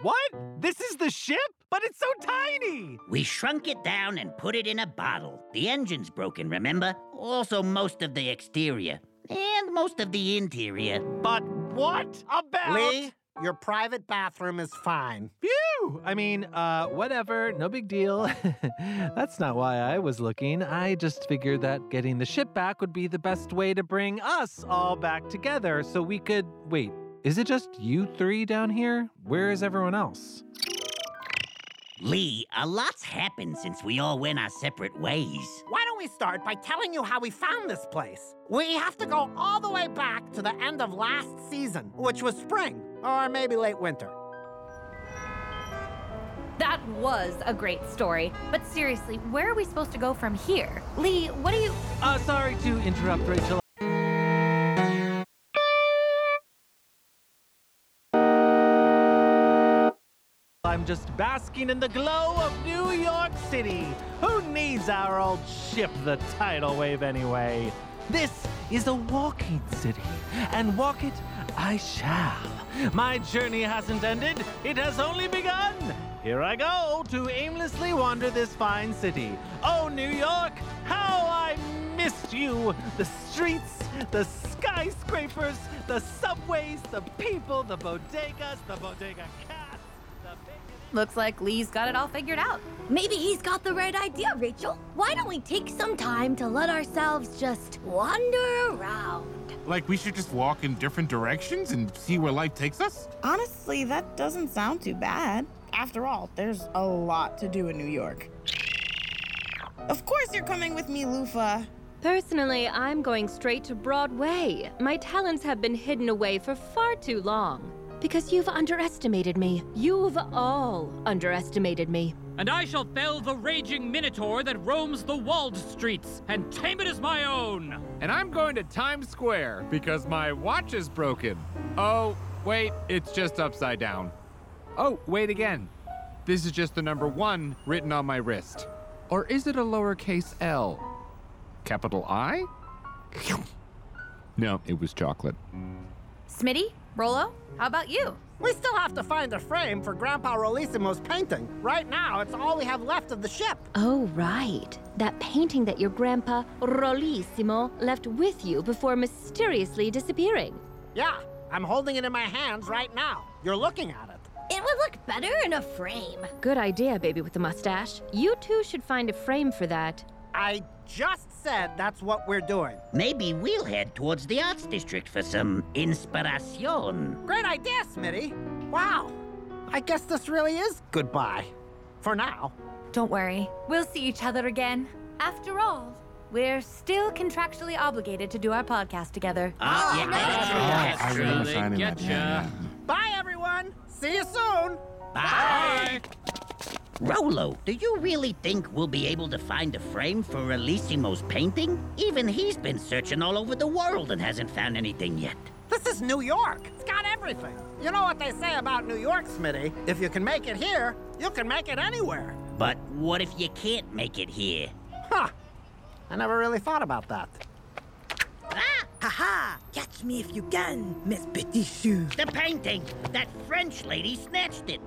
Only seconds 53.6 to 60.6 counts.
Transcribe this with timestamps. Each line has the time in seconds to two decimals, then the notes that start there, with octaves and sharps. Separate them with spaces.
53.81 E3 G#3 A#4
54.77 F#3 F#5 A#6
55.56 D5
58.14 A#3 D#4 G4 A#4 D#5 F#5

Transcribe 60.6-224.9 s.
I'm just basking in the glow of New York City. Who needs our old ship, the tidal wave, anyway? This is a walking city, and walk it I shall. My journey hasn't ended, it has only begun. Here I go to aimlessly wander this fine city. Oh, New York, how I missed you! The streets, the skyscrapers, the subways, the people, the bodegas, the bodega cats, the bacon. Looks like Lee's got it all figured out. Maybe he's got the right idea, Rachel. Why don't we take some time to let ourselves just wander around? Like we should just walk in different directions and see where life takes us? Honestly, that doesn't sound too bad. After all, there's a lot to do in New York. Of course, you're coming with me, Lufa. Personally, I'm going straight to Broadway. My talents have been hidden away for far too long. Because you've underestimated me. You've all underestimated me. And I shall fell the raging minotaur that roams the walled streets and tame it as my own. And I'm going to Times Square because my watch is broken. Oh, wait, it's just upside down. Oh, wait again. This is just the number one written on my wrist. Or is it a lowercase l? Capital I? No, it was chocolate. Smitty? Rolo? How about you? We still have to find a frame for Grandpa Rolissimo's painting. Right now, it's all we have left of the ship. Oh, right. That painting that your grandpa, Rolissimo, left with you before mysteriously disappearing. Yeah, I'm holding it in my hands right now. You're looking at it. It would look better in a frame. Good idea, baby with the mustache. You two should find a frame for that. I just said that's what we're doing. Maybe we'll head towards the Arts District for some inspiration. Great idea, Smitty. Wow. I guess this really is goodbye. For now. Don't worry, we'll see each other again. After all, we're still contractually obligated to do our podcast together. Oh, yeah, that's true. That's I true. remember signing that. getcha. Yeah, yeah. Bye, everyone. See you soon. Bye. Rolo, do you really think we'll be able to find a frame for Rolissimo's painting? Even he's been searching all over the world and hasn't found anything yet. This is New York. It's got everything. You know what they say about New York, Smitty? If you can make it here, you can make it anywhere. But what if you can't make it here? Huh. I never really thought about that. Haha! Catch me if you can, Miss Petit Chou. The painting! That French lady snatched it!